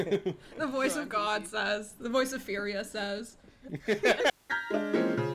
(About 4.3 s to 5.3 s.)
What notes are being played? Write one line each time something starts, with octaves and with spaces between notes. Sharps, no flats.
A#5 F6 G6 G#6 A#6 B6
G#3 D4
E3 F3 G#3 A#3 C4 C#4
C#3 F3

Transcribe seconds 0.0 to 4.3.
the voice Sure, of God says. The voice of Furia says.